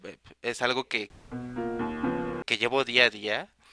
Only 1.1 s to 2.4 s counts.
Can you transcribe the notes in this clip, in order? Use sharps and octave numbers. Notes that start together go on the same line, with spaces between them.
B2
A#3 F4
D#2
C#3 F3 B3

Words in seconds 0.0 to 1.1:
eh, es algo que,